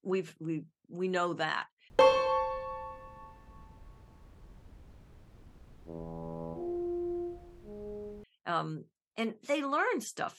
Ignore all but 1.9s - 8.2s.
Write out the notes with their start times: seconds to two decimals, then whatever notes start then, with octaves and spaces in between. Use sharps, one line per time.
1.99 C5 A5 C#6
5.88 E2
6.57 F4
7.65 G#3